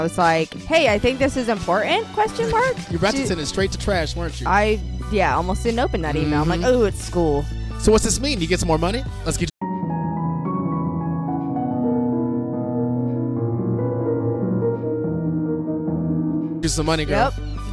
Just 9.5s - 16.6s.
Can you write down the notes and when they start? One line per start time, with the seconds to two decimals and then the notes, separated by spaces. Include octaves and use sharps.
9.61 F#3 A#5
9.83 E2
9.90 G#5
10.04 E2
10.17 B5
10.24 C#3
10.45 F#3 C#6
10.65 E2
10.72 B5
10.87 E2
11.01 G#5
11.07 C#3
11.28 E4 F#5
11.49 B2
11.56 F#5
11.71 B2
11.84 A#4
11.91 A#3
12.12 E4
12.32 B2
12.53 B2
12.74 A#3
12.96 C#4
13.15 E4
13.36 A#2
13.58 F#3
13.78 C#4 B4
14.00 E4
14.06 A#4
14.20 A#2
14.34 B4
14.42 F#3
14.62 A#3 A#4
14.83 D#4
15.04 E2
15.25 D#3
15.46 A#3
15.67 D#4
15.88 E2
16.08 D#3
16.29 E3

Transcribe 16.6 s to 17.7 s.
you some money, girl. Yep,